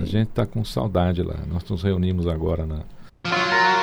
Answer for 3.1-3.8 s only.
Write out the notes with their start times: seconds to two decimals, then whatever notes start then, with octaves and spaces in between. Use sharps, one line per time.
3.25 F3
3.32 F#3 F4
3.52 A#4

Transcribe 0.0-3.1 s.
A gente está com saudade lá. Nós nos reunimos agora na